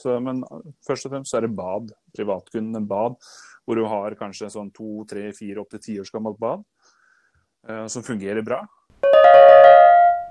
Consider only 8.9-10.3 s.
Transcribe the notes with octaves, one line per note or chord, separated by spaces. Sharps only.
C#5
D#5
F5
C#5
D#5
F5